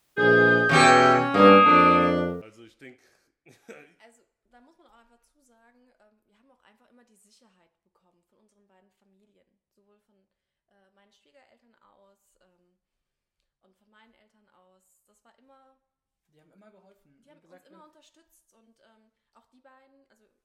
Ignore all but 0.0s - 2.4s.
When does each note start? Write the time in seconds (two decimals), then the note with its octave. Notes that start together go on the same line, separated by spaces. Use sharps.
0.17 A#1 E3 G#4 G6
0.69 E2 B2 E3 C#4 G4
1.34 G2 A#3 D#6
1.66 F2 D4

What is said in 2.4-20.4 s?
Also, ich denke. also, da muss man auch einfach zu sagen, ähm, wir haben auch einfach immer die Sicherheit bekommen von unseren beiden Familien. Sowohl von äh, meinen Schwiegereltern aus ähm, und von meinen Eltern aus. Das war immer. Die haben immer geholfen. Die haben gesagt, uns immer unterstützt und ähm, auch die beiden, also